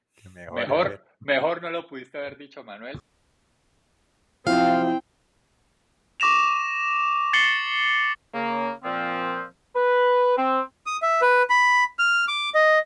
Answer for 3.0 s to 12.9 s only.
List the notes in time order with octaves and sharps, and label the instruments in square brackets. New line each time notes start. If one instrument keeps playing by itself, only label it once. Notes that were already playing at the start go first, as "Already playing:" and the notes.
[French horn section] F#2 C3 F3 [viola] C4 G5 [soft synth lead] E4 [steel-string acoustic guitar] F5
[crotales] C#6 D6 A#6 E7 F7
A6 C7 C#7 F#7 G7
[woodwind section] C#3 A#3
A#2 F3 C4
B4
C4
[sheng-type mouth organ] D#6
E5
B4
B5
F6
D6
D#5